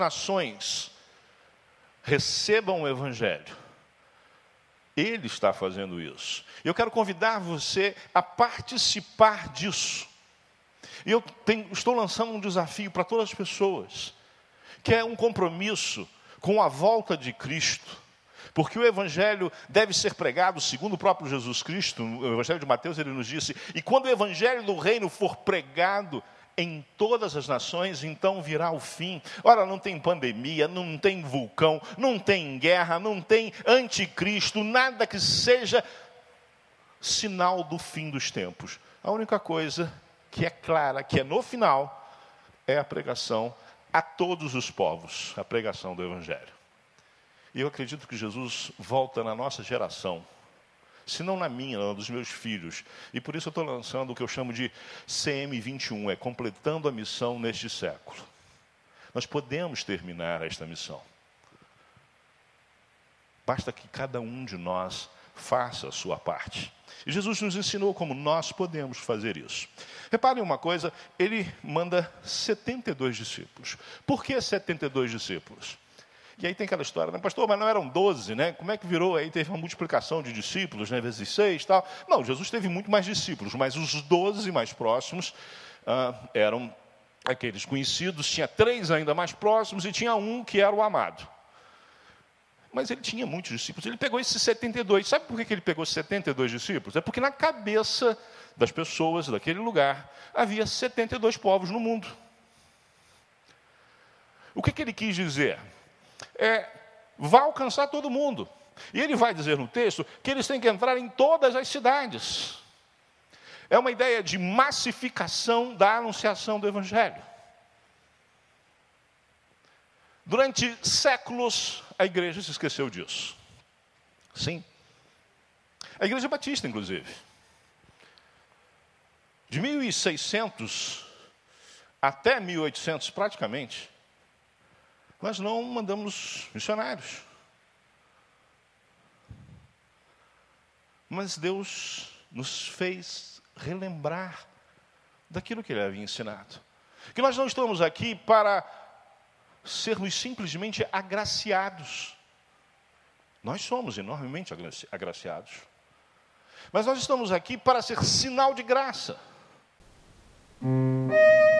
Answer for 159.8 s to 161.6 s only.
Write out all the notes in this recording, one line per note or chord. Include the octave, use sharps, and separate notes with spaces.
C3
D#5